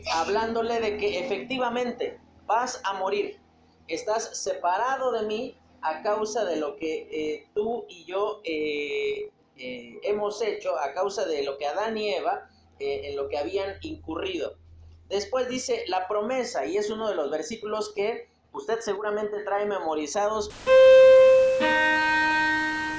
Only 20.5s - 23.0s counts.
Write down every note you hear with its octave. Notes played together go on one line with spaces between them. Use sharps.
C5
D#4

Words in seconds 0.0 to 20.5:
hablándole de que efectivamente vas a morir. Estás separado de mí a causa de lo que eh, tú y yo hemos hecho, a causa de lo que Adán y Eva, en lo que habían incurrido. Después dice la promesa, y es uno de los versículos que usted seguramente trae memorizados